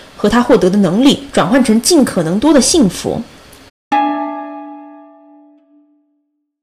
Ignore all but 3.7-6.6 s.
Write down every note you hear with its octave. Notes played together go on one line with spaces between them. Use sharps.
D4 E5 G#5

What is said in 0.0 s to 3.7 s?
和他获得的能力转换成尽可能多的幸福，